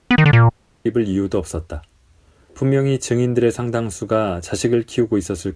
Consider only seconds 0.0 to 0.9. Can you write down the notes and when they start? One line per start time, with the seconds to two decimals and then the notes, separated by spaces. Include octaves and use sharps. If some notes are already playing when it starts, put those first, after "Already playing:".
0.11 B3
0.18 D#3
0.26 D3
0.33 A#2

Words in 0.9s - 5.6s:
입을 이유도 없었다. 분명히 증인들의 상당수가 자식을 키우고 있었을